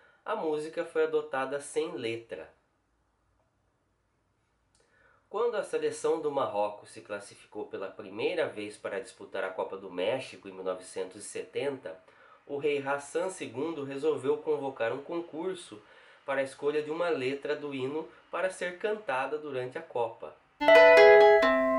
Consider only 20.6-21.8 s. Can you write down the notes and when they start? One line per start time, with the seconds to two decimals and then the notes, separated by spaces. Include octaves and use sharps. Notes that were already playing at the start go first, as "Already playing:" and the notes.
Already playing: D4
20.68 E5
20.75 B4
20.97 G#4
21.20 G#5
21.42 C4